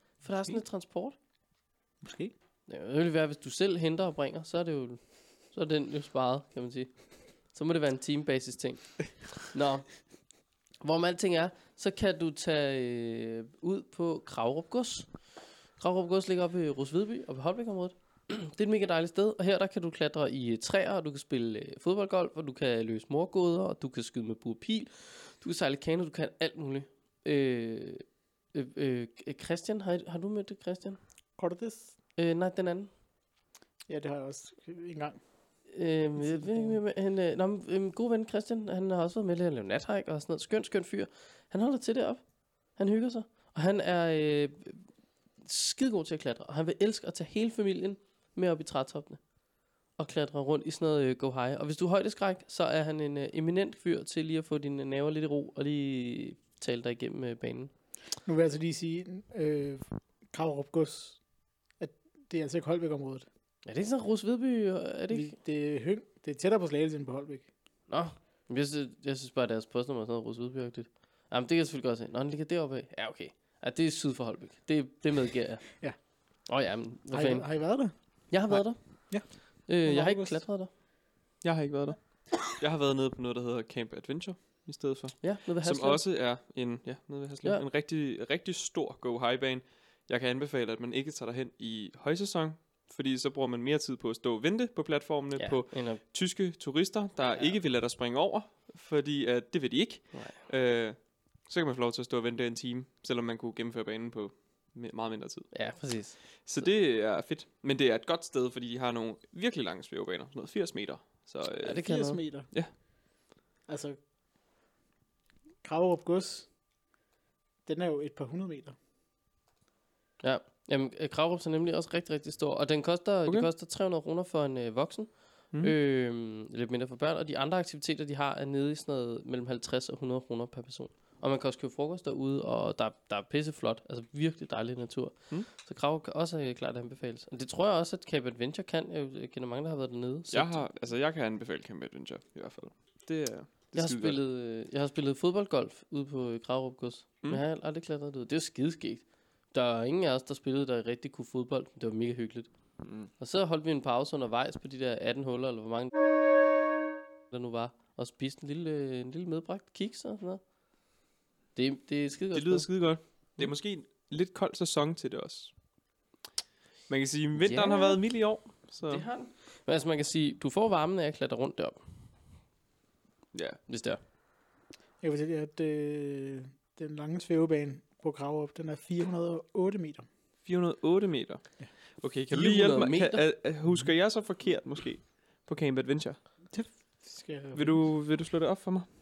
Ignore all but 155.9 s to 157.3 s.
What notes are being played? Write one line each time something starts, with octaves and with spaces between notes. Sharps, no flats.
D#4 C#5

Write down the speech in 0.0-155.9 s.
For der er sådan lidt transport. Måske. Ja, det vil være, hvis du selv henter og bringer, så er det jo, så er den jo sparet, kan man sige. Så må det være en teambasis ting. Nå, hvor med alting er, så kan du tage øh, ud på Kravrup Gods. Kravrup Gods ligger oppe i Rosvedby og på Holbæk-området. Det er et mega dejligt sted, og her der kan du klatre i øh, træer, og du kan spille øh, fodboldgolf, og du kan løse morgåder, og du kan skyde med burpil, du kan sejle kano, du kan alt muligt. Øh, øh, øh, Christian, har, har du mødt Christian? Cordes? Øh, nej, den anden. Ja, det har jeg også en gang. Øhm, han, øh, nå, øhm, god ven Christian, han har også været med til at lave nathike og sådan noget. Skøn, skøn fyr. Han holder til deroppe. Han hygger sig. Og han er øh, skide god til at klatre. Og han vil elske at tage hele familien med op i trætoppene. Og klatre rundt i sådan noget øh, go high. Og hvis du er højdeskræk, så er han en øh, eminent fyr til lige at få dine naver lidt i ro. Og lige tale dig igennem øh, banen. Nu vil jeg altså lige sige, øh, Kravrup Gods, at det er altså ikke Holbæk-området. Er det sådan Rus Vedby? Er det ikke? Det er, høng, det er tættere på Slagelse end på Holbæk. Nå, jeg synes, jeg synes bare, at deres postnummer er sådan noget Rus Vedby-agtigt. Jamen, det kan jeg selvfølgelig godt se. Nå, den ligger deroppe af. Ja, okay. Ja, det er syd for Holbæk. Det, det medgiver jeg. Ja. Åh oh, ja, men hvad Har I, fanden. har I været der? Jeg har været der. Ja. Øh, jeg har ikke klatret der. Jeg har ikke været der. Jeg har været nede på noget, der hedder Camp Adventure i stedet for. Ja, nede ved Som Haslev. også er en, ja, nede ved Haslev, ja. en rigtig, rigtig stor go high bane. Jeg kan anbefale, at man ikke tager derhen i højsæson, fordi så bruger man mere tid på at stå og vente på platformene ja, på af, tyske turister, der Ja. ikke vil lade dig springe over, fordi at det vil de ikke. nej. Øh, så kan man få lov til at stå og vente en time, selvom man kunne gennemføre banen på me- meget mindre tid. Ja, præcis. Så det er fedt. Men det er et godt sted, fordi de har nogle virkelig lange svævebaner. Sådan noget 80 meter. Så øh, Ja, det kan 80 noget. meter. Ja. Altså, Kravrup Gods, den er jo et par hundrede meter. Ja. Jamen, øh, Kravrup er nemlig også rigtig, rigtig stor. Og den koster, okay. Det koster 300 kroner for en øh, voksen. Mm. Øh, lidt mindre for børn. Og de andre aktiviteter, de har, er nede i sådan noget mellem 50 og 100 kroner per person. Og man kan også købe frokost derude, og der, der er pisse flot. Altså virkelig dejlig natur. Mm. Så Krav kan også øh, klart anbefales. Og det tror jeg også, at Cape Adventure kan. Jeg kender mange, der har været dernede. Så jeg, har, altså, jeg kan anbefale Camp Adventure i hvert fald. Det er, det jeg, har spillet, øh, jeg har spillet fodboldgolf ude på øh, Kravrup Gods. Mm. Men jeg har aldrig klatret ud. Det er jo skideskægt. Der er ingen af os, der spillede, der rigtig kunne fodbold. men Det var mega hyggeligt. Mm. Og så holdt vi en pause undervejs på de der 18 huller, eller hvor mange